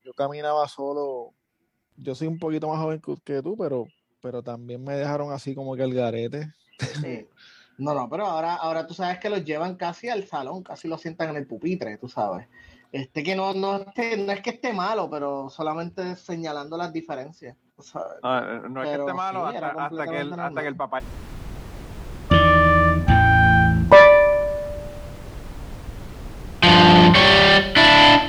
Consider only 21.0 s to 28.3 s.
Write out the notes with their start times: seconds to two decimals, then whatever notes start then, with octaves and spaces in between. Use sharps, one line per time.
22.31 E2 D#3 D5
23.08 A1 E2 A2 G5
23.92 D5 B5
26.63 G2 F3
27.15 G3 C#5
27.77 D4 E4